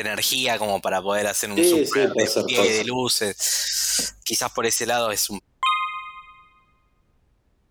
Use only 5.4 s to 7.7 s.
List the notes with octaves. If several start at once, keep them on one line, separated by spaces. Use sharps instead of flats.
C6 D#6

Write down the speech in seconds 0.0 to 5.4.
energía como para poder hacer un Sí, sí, super ser, despliegue puede de luces. Quizás por ese lado es un